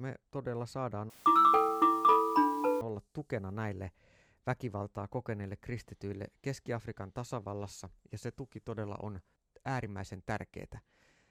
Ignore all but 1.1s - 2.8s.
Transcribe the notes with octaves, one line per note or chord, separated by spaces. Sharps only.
E4 D6
E6
D6
A4 G5
E4 D6
D6
A4 B5
D4 B5
B4 A5